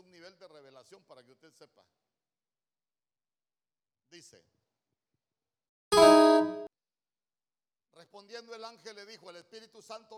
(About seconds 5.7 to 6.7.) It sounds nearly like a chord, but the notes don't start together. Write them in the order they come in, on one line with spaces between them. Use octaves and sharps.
G#4 E4 D#4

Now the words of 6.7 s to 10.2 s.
respondiendo el ángel le dijo, el Espíritu Santo